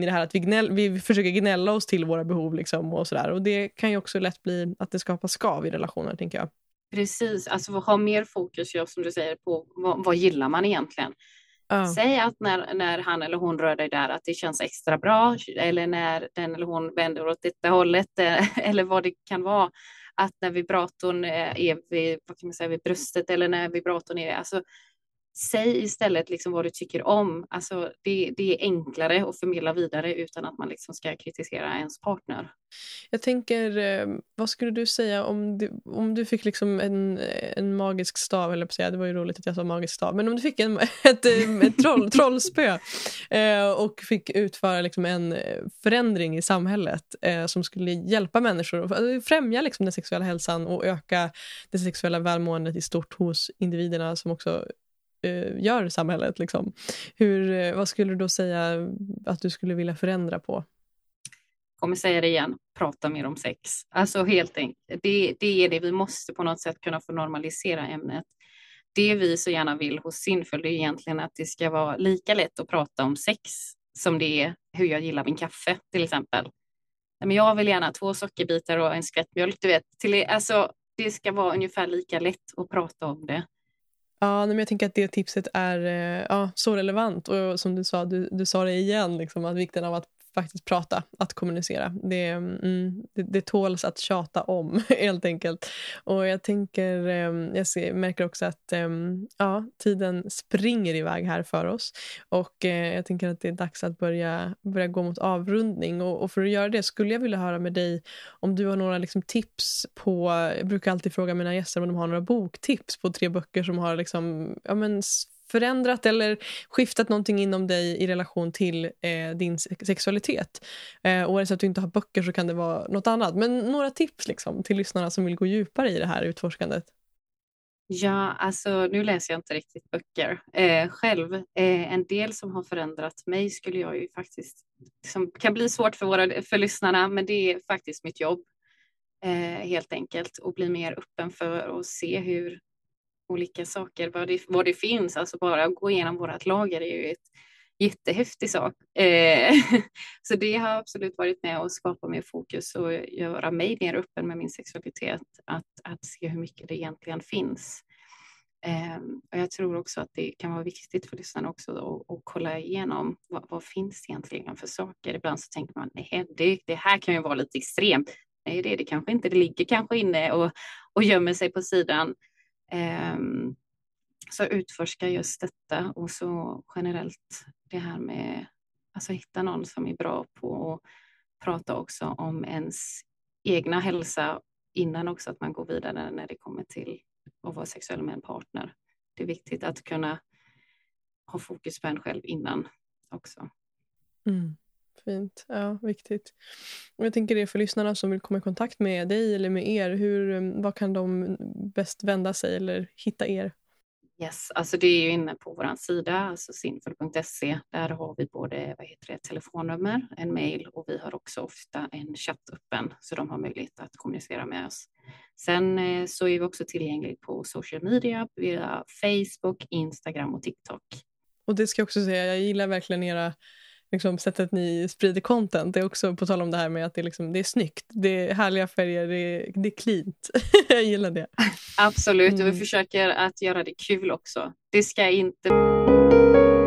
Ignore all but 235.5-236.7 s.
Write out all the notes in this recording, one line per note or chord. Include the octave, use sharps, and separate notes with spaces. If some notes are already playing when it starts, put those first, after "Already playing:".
Already playing: C#2 C#3 G#3 G#4 A#4
C#2 C#3 G#3 B4
A#4
C#5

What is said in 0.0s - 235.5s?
i det här att vi, gnäll, vi försöker gnälla oss till våra behov liksom, och sådär. Och det kan ju också lätt bli att det skapar skav i relationer, tänker jag. Precis, alltså ha mer fokus, ja, som du säger, på vad, vad gillar man egentligen? Oh. Säg att när, när han eller hon rör dig där att det känns extra bra eller när den eller hon vänder åt detta hållet eh, eller vad det kan vara. Att när vibratorn eh, är vid, vad kan man säga, vid bröstet eller när vibratorn är, alltså säg istället liksom vad du tycker om. Alltså det, det, är enklare att förmedla vidare utan att man liksom ska kritisera ens partner. Jag tänker, eh, vad skulle du säga om du, om du fick liksom en, en magisk stav, eller säga, det var ju roligt att jag sa magisk stav, men om du fick en, ett, eh, ett troll, trollspö eh, och fick utföra liksom en förändring i samhället som skulle hjälpa människor främja liksom den sexuella hälsan och öka det sexuella välmåendet i stort hos individerna som också eh, gör samhället. Liksom. Hur, eh, vad skulle du då säga att du skulle vilja förändra på? Jag kommer säga det igen, prata mer om sex. Alltså helt enkelt, det, det är det vi måste på något sätt kunna få normalisera ämnet. Det vi så gärna vill hos Sinful är egentligen att det ska vara lika lätt att prata om sex som det är hur jag gillar min kaffe till exempel. Men jag vill gärna två sockerbitar och en skvätt mjölk, du vet. Till, alltså, det ska vara ungefär lika lätt att prata om det. Ja, men jag tänker att det tipset är eh, ja, så relevant. Och som du sa, du, du sa det igen, liksom, att vikten av att faktiskt prata, att kommunicera. Det, mm, det, det tåls att tjata om, helt enkelt. Och jag tänker, ehm, jag ser, märker också att ehm, ja, tiden springer iväg här för oss. Och eh, jag tänker att det är dags att börja, börja gå mot avrundning. Och, och för att göra det skulle jag vilja höra med dig om du har några liksom, tips på, jag brukar alltid fråga mina gäster om de har några boktips på tre böcker som har liksom, ja, men, förändrat eller skiftat någonting inom dig i relation till eh, din sexualitet. Eh, och är att du inte har böcker så kan det vara något annat. Men några tips liksom, till lyssnarna som vill gå djupare i det här utforskandet. Ja, alltså nu läser jag inte riktigt böcker eh, själv. Eh, en del som har förändrat mig skulle jag ju faktiskt, som kan bli svårt för, våra, för lyssnarna, men det är faktiskt mitt jobb. Eh, helt enkelt och bli mer öppen för att se hur olika saker, vad det, vad det finns. Alltså bara att gå igenom vårt lager är ju ett jättehäftig sak. Eh, så det har absolut varit med och skapa mer fokus och göra mig mer öppen med min sexualitet. Att, att se hur mycket det egentligen finns. Eh, och jag tror också att det kan vara viktigt för lyssnarna också att, kolla igenom vad, vad finns egentligen för saker. Ibland så tänker man nej, det, det här kan ju vara lite extremt. Nej, det är det kanske inte. Det ligger kanske inne och, och gömmer sig på sidan. Ehm, så utforska just detta och så generellt det här med alltså hitta någon som är bra på att prata också om ens egna hälsa innan också att man går vidare när det kommer till att vara sexuell med en partner. Det är viktigt att kunna ha fokus på en själv innan också. Mm. Fint. Ja, viktigt. Och jag tänker det för lyssnarna som vill komma i kontakt med dig eller med er. Hur, mm, vad kan de bäst vända sig eller hitta er? Yes, alltså det är ju inne på vår sida, alltså sinful.se. Där har vi både vad heter det, telefonnummer, en mail och vi har också ofta en chatt öppen så de har möjlighet att kommunicera med oss. Sen eh, så är vi också tillgängliga på social media via Facebook, Instagram och TikTok. Och det ska jag också säga, jag gillar verkligen era liksom, sättet ni sprider content. Det är också på tal om det här med att det, liksom, det är snyggt. Det är härliga färger, det är, det är cleant. jag gillar det. Absolut, mm. och vi mm. försöker att göra det kul också. Det ska inte